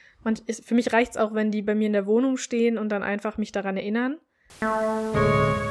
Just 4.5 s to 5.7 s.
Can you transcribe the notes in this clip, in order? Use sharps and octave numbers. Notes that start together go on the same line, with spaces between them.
A3
D1 B2 G#3 C#5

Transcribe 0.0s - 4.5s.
Man, ist, für mich reicht's auch, wenn die bei mir in der Wohnung stehen und dann einfach mich daran erinnern.